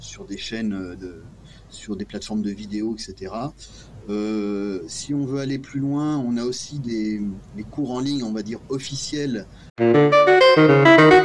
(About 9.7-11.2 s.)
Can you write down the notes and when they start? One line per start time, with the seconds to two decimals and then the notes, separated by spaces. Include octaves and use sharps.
9.80 A#2
9.94 D3
10.13 D5
10.27 F#4
10.41 C5
10.57 D#3
10.69 C#3
10.86 E4
10.98 D#3
11.11 F#4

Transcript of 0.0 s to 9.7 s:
chaînes de sur des plateformes de vidéos, etc. Euh, si on veut aller plus loin, on a aussi des, cours en ligne, on va dire officiels,